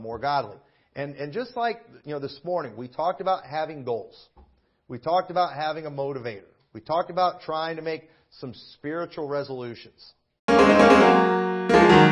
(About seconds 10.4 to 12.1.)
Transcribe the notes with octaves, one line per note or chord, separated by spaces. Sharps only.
A#3 C#4
G#3 C4
C4 D#4
A#3 C#4
G#3 C4
F#3 A#3
A#3
F3 G#3
D#3 F#3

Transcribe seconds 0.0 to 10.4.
more godly. And and just like you know, this morning we talked about having goals. We talked about having a motivator. We talked about trying to make some spiritual resolutions.